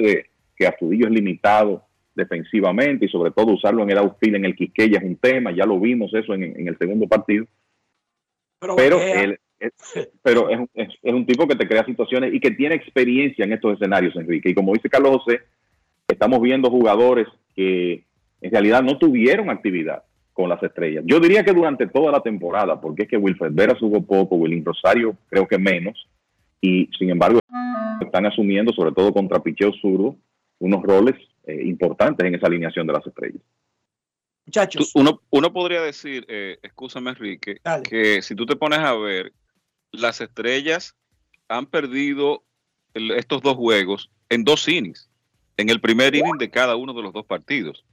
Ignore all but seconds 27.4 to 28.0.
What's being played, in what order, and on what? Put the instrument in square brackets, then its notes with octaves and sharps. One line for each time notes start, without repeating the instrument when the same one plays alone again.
[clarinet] B3
A3